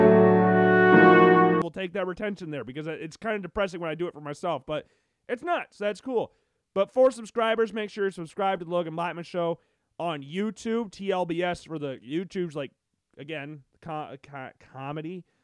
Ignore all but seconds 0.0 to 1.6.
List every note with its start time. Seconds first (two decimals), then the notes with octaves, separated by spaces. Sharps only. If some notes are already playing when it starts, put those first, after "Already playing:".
Already playing: A2 F#3 A3 D4 F#4
0.40 F#4
0.92 F3 A#3 D#4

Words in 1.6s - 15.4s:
We'll take that retention there because it's kind of depressing when I do it for myself, but it's not. So that's cool. But for subscribers, make sure you subscribe to the Logan Blackman Show on YouTube, TLBS for the YouTube's like again co- co- comedy,